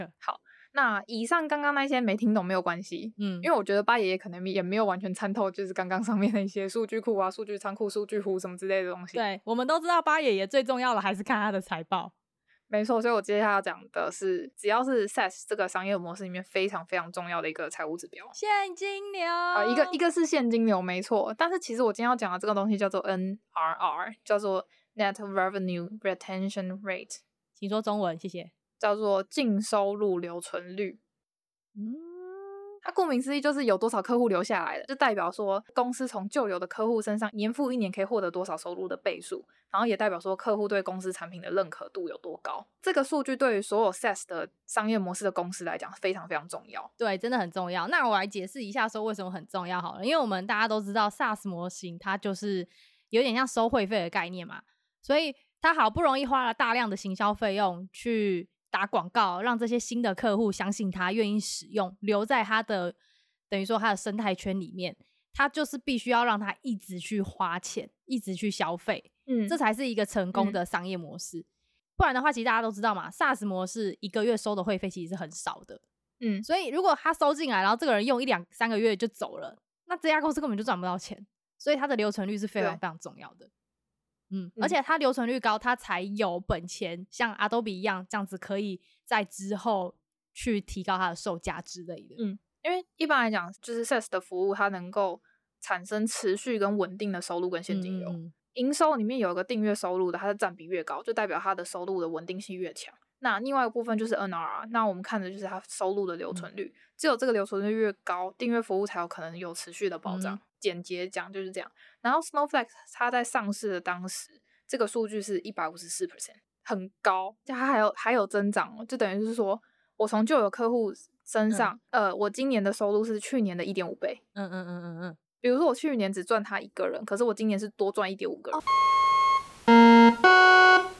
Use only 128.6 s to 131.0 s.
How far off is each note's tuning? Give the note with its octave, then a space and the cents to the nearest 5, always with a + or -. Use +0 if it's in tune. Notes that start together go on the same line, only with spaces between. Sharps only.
C#6 -40
A#3 -5
F#4 -5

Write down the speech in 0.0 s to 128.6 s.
嗯、好。那以上刚刚那些没听懂没有关系，嗯，因为我觉得八爷爷可能也没有完全参透，就是刚刚上面的一些数据库啊、数据仓库、数据湖什么之类的东西。对，我们都知道八爷爷最重要的还是看他的财报。没错，所以我接下来要讲的是，只要是 SaaS 这个商业模式里面非常非常重要的一个财务指标——现金流。啊，一个一个是现金流，没错。但是其实我今天要讲的这个东西叫做 NRR，叫做 Net Revenue Retention Rate。请说中文，谢谢。叫做净收入留存率。嗯，它顾名思义就是有多少客户留下来的，就代表说公司从旧有的客户身上年复一年可以获得多少收入的倍数，然后也代表说客户对公司产品的认可度有多高。这个数据对于所有 SaaS 的商业模式的公司来讲非常非常重要。对，真的很重要。那我来解释一下说为什么很重要好了，因为我们大家都知道 SaaS 模型它就是 有点像收会费的概念嘛，所以它好不容易花了大量的行销费用去。打广告，让这些新的客户相信他，愿意使用，留在他的等于说他的生态圈里面。他就是必须要让他一直去花钱，一直去消费，嗯，这才是一个成功的商业模式。嗯、不然的话，其实大家都知道嘛，SaaS 模式一个月收的会费其实是很少的，嗯，所以如果他收进来，然后这个人用一两三个月就走了，那这家公司根本就赚不到钱。所以它的留存率是非常非常重要的。嗯，而且它留存率高，它才有本钱像 Adobe 一样这样子，可以在之后 去提高它的售价之类的。嗯，因为一般来讲，就是 SaaS 的服务，它能够 产生持续跟稳定的收入跟现金流。嗯、营收里面有一个订阅收入的，它的占比越高，就代表它的收入的稳定性越强。那另外一个部分就是 NRR，那我们看的就是它收入的留存率。嗯、只有这个留存率越高，订阅服务才有可能有持续的保障。嗯简洁讲就是这样，然后 Snowflake 它在上市的当时，这个数据是一百五十四 percent，很高，就它还有还有增长哦，就等于是说 我从旧有客户身上，嗯、呃，我今年的收入是去年的一点五倍，嗯嗯嗯嗯嗯，比如说我去年只赚他一个人，可是我今年是多赚一点五个人。